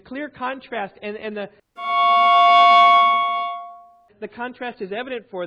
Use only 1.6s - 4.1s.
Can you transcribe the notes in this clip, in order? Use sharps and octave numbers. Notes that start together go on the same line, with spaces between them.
F5 C#6